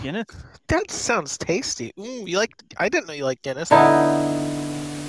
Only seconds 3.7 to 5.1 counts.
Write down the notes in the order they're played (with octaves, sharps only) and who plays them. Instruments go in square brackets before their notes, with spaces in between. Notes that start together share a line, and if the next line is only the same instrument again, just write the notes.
[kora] D3 B3 D#4 E4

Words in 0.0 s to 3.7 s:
Guinness. That sounds tasty. Ooh, you like? I didn't know you like Guinness.